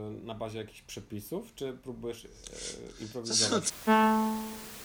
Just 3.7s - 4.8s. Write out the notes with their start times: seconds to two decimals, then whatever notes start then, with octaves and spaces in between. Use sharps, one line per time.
3.87 A3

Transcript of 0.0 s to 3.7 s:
na bazie jakichś przepisów, czy próbujesz e, To są improwizować?